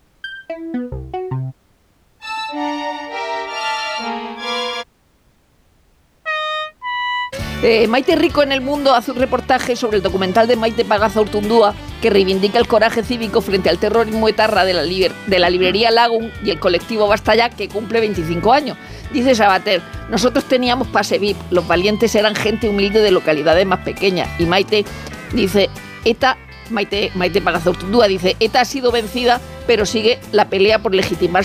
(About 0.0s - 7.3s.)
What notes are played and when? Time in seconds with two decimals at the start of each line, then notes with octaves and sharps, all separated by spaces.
0.24 G6
0.50 E4
0.74 B3
0.92 C2
1.14 F#4
1.31 C3
2.21 A5 E6
2.53 D4 F#5 A#5
3.11 G4 A#4 E5
3.50 D#5 E5 A5 D6 F6
4.01 A3 A#3 G#4
4.39 A#3 B4 C6 D6 F6 G#6
6.27 D#5
6.84 B5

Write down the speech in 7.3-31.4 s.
Eh, Maite Rico en el Mundo hace un reportaje sobre el documental de Maite Pagaza Urtundúa que reivindica el coraje cívico frente al terrorismo etarra de la, de la librería Lagun y el colectivo Basta Ya que cumple 25 años. Dice Sabater, nosotros teníamos pase VIP, los valientes eran gente humilde de localidades más pequeñas. Y Maite dice, ETA, Maite, Maite Pagaza Urtundúa dice, ETA ha sido vencida, pero sigue la pelea por legitimar